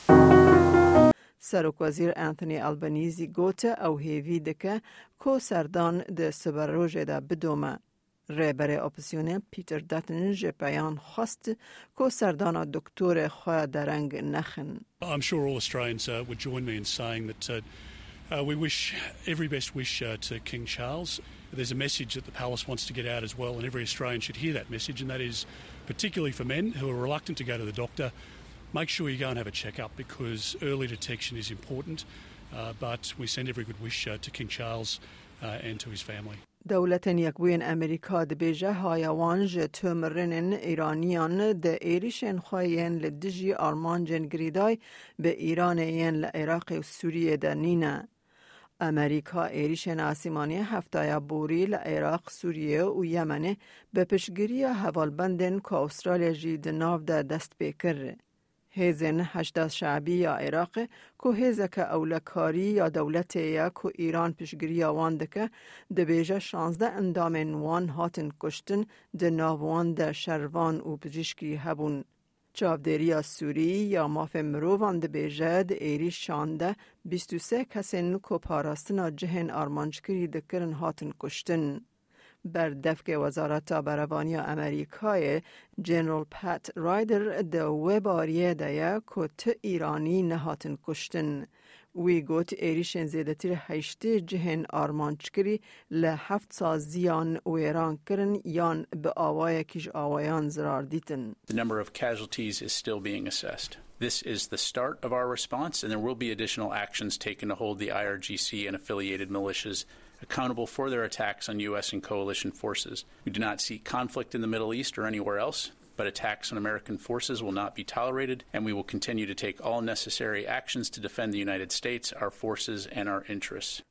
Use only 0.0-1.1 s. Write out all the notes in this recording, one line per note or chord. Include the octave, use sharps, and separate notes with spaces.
F1 F2 D#3 F#4
F#4
F#4
F4
F4
B2 D#4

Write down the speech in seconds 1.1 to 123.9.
سرک وزیر انتونی البنیزی گوته او هیوی دکه کو سردان ده سبروژه ده بدومه. رهبر اپوزیسیون پیتر داتن جپیان خواست که سردان دکتر خواه درنگ نخن. I'm sure all Australians uh, would join me in saying that uh, uh, we wish every best wish uh, to King Charles. There's a message that the palace wants to get out as well, and every Australian should hear that message, and that is particularly for men who are reluctant to go to the doctor. Make sure you go and have a checkup because early detection is important. Uh, but we send every good wish uh, to King Charles and to his family. دولت یکوین امریکا د بیجه هایوان جه تمرنن ایرانیان د ایریشن خواهین لدجی آرمان جن گریدای به ایران این لعراق و سوریه در نینه. امریکا ایریشن آسیمانی هفتای بوری لعراق سوریه و یمنه به پشگیری حوالبندن که استرالیا جی دناو در دست بکره. هیزن هشداد شعبی یا عراق که هیزه که اولکاری یا دولت یا که ایران پیشگیری آوان دکه دبیجه شانزده اندام وان هاتن کشتن ده ناوان ده شروان و پزشکی هبون. چاودری سوری یا ماف مروان ده بیجه ده ایری شانده 23 کسین که پاراستنا جهن آرمانچکری دکرن هاتن کشتن. بر دفک وزارت بروانی امریکای جنرال پت رایدر د وباریه دیا ایرانی نهاتن کشتن. وی گوت ایریشن زیدتر هشتی جهن آرمانچکری لحفت سازیان و ایران کرن یان به آوای کش آوایان زرار دیتن. The number of casualties is still being assessed. This is the start of our response, and there will be additional actions taken to hold the IRGC and affiliated militias accountable for their attacks on U.S. and coalition forces. We do not see conflict in the Middle East or anywhere else, but attacks on American forces will not be tolerated, and we will continue to take all necessary actions to defend the United States, our forces, and our interests.